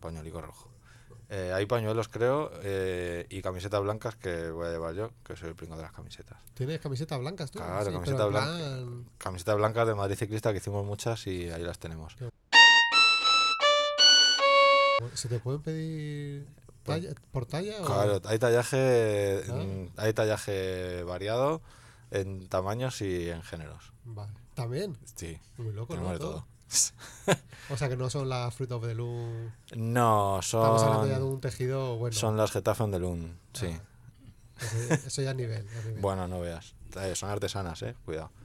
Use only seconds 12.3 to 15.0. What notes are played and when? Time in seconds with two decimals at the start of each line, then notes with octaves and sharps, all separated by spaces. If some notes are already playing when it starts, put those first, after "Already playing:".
12.53 A#5
12.92 E6
13.24 E6
13.61 D5
13.98 F#6
14.40 C#5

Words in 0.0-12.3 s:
Con rojo. Eh, hay pañuelos, creo, eh, y camisetas blancas que voy a llevar yo, que soy el pringo de las camisetas. ¿Tienes camisetas blancas tú? Claro, Sí, camisetas blancas. plan- Camisetas blancas de Madrid Ciclista que hicimos muchas y ahí las tenemos.